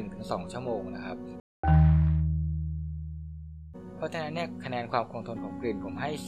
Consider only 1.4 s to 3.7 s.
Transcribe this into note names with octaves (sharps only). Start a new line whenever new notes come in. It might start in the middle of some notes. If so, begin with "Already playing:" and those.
D#2 D#3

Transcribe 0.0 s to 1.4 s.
1-2 ชั่วโมงนะครับ